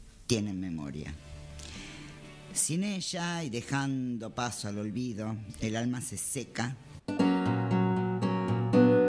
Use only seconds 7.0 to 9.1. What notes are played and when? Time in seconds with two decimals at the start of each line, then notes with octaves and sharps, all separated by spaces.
7.08 D4
7.19 F#3 A#3 C#4
7.46 A#2
7.71 F#3
7.96 A#2
8.22 F#3 A#3 C#4
8.48 A#2
8.73 F#3 B3 D4